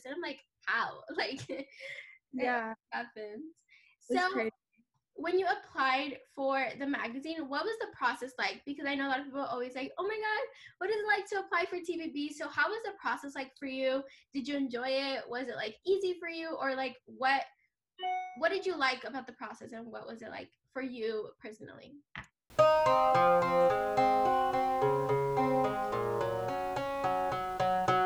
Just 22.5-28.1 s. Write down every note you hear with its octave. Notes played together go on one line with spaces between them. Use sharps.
D#4
C4
F3
C4
G#3
C4
F#4
C4
C#3
C#3
C4
G#3
A#2
F#3
C#4
C#4
F#3
F#3
F#3
F#3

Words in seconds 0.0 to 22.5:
And I'm like, how? Like, yeah, happens. So, when you applied for the magazine, what was the process like? Because I know a lot of people always like, oh my God, what is it like to apply for TBB? So, how was the process like for you? Did you enjoy it? Was it like easy for you? Or like, what? What did you like about the process and what was it like for you personally?